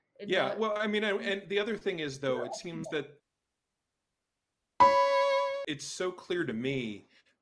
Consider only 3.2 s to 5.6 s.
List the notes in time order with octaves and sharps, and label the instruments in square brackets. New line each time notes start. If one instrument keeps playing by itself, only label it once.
[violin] C#5 [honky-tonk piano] B5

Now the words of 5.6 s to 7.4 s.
it's so clear to me